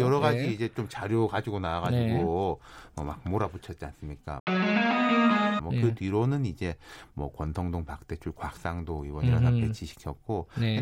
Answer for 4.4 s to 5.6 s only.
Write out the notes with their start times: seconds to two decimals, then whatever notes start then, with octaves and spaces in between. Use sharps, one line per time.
4.48 F#3
4.62 G#3
4.76 A#3
4.90 B3 D#5
5.10 A#3
5.31 G#3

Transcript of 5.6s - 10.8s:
뭐 예. 그 뒤로는 이제 뭐 권성동, 박대출, 곽상도 의원 이런 사람 음. 배치시켰고 네.